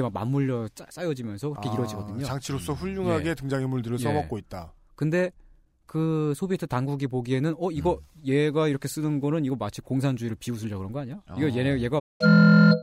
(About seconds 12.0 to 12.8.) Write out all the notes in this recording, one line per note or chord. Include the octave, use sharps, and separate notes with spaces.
E3 G#3 F6